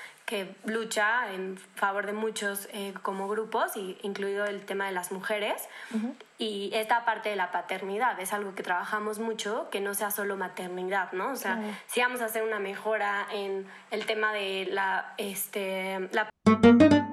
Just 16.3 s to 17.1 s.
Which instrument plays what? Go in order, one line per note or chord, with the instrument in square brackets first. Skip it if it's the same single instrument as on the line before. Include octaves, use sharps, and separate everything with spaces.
[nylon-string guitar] A3
A#3
D#4
D4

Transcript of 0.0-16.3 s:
que lucha en favor de muchos eh, como grupos, y incluido el tema de las mujeres. Y esta parte de la paternidad es algo que trabajamos mucho, que no sea solo maternidad, ¿no? O sea, si vamos a hacer una mejora en el tema de la, este, la